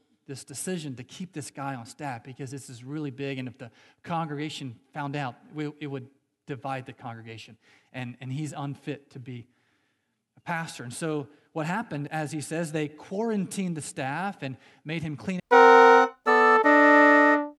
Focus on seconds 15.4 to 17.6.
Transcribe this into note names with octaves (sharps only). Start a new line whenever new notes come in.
C4 A#4 F#5
B3 A4 D5 E6
D4 A4 D#5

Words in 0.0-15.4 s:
this decision to keep this guy on staff because this is really big. And if the congregation found out, it would divide the congregation. And, and he's unfit to be pastor. And so what happened, as he says, they quarantined the staff and made him clean